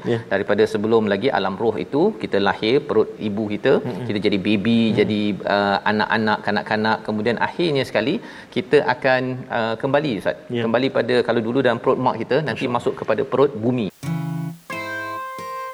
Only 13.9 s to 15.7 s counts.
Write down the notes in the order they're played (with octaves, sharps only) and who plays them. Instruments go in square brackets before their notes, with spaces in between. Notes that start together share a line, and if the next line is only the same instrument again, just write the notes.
[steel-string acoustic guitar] C#3 E3
[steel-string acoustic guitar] G#2 E4 [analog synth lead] C5
[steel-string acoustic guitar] A#4